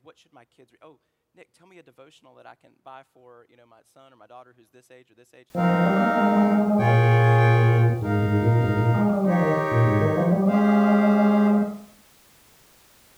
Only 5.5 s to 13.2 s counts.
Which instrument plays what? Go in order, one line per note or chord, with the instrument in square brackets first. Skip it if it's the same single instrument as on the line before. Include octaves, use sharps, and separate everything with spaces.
[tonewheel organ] F3 [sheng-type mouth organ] C4 D#4 A#4 F5
[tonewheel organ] F3
G3
A#3
G#3
G#3
G#3
G#3
[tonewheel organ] A#2 [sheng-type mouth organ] F4 G#4 C#5 G5
[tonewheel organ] G#2 [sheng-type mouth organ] D#4 A#4 F5
[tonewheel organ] G#2
A#2
G#2
A#2
G#3
G3
[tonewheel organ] F3 [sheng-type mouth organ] D#4 G4 C#5
[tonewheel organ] D#3
A#2
G#2
D#3
F3
G3
[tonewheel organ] G#3 [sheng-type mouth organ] C#4 G4 C5 F5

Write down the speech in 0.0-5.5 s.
What should my kids read? Oh, Nick, tell me a devotional that I can buy for, you know, my son or my daughter who's this age or this age.